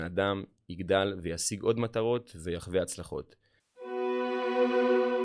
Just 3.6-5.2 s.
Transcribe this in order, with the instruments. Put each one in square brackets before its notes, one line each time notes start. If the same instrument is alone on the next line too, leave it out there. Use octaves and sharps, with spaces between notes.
[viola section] B3 F#4 B4